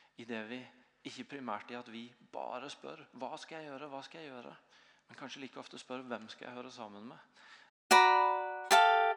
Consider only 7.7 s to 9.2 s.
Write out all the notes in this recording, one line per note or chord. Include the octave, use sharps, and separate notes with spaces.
F#4 D5 A#5 B5
G4 A4 F5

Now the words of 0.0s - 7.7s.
i det vi ikke primært i at vi bare spør hva skal jeg gjøre, hva skal jeg gjøre, men kanskje like ofte spør hvem skal jeg høre sammen med.